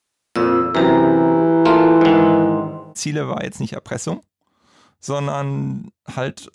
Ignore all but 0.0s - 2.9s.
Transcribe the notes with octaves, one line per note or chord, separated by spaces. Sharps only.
F2 A#2 E6
F#2 C3 E3 G4 A#5
A3 A#3 F4 C6
G#2 D#3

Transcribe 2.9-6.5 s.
Ziele war jetzt nicht Erpressung, sondern halt